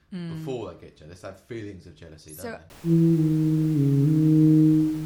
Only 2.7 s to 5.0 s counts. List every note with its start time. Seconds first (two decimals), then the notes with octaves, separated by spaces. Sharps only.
2.86 E3
3.16 D#3
3.77 C#3
4.07 D#3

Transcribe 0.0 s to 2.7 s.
Mm. Before they get jealous, they have feelings of jealousy, don't So they?